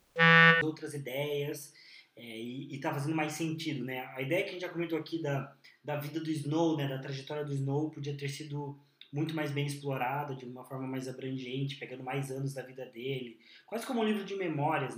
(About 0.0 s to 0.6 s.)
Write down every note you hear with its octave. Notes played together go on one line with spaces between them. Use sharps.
E3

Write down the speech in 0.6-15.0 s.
outras ideias é, e está fazendo mais sentido, né? A ideia que a gente já comentou aqui da, da vida do Snow, né? Da trajetória do Snow podia ter sido muito mais bem explorada, de uma forma mais abrangente, pegando mais anos da vida dele, quase como um livro de memórias,